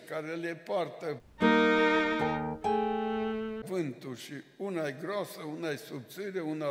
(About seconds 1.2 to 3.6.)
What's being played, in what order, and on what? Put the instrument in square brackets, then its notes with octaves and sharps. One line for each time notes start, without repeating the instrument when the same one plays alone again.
[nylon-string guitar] G3 A#3 [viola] D#4 A#4
[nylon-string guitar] D#2 A4 G5
[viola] A3 [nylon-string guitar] G#4 G5 G#5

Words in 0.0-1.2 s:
care le poartă